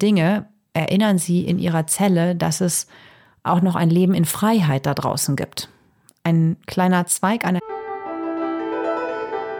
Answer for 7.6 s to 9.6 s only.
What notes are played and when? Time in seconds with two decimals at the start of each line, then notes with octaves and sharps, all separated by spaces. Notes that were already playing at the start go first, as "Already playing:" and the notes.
Already playing: A4
7.69 G4
7.88 G4
8.06 E4
8.23 E4
8.37 E4
8.42 G4
8.59 A4
8.72 B4
8.84 E5
8.97 B4
9.09 A4
9.21 A4
9.32 G4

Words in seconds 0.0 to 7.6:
Dinge erinnern sie in ihrer Zelle, dass es auch noch ein Leben in Freiheit da draußen gibt. Ein kleiner Zweig einer